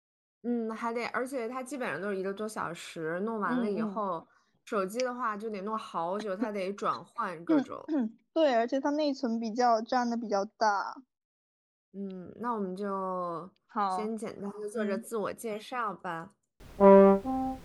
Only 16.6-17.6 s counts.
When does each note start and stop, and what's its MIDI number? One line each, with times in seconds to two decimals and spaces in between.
16.80 17.11 55
17.23 17.50 60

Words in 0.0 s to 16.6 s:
嗯，还得，而且它基本上都是一个多小时，弄完了以后，手机的话就得弄好久，它得转换各种。对，而且它内存比较占的比较大。嗯，那我们就好先简单的做着自我介绍吧。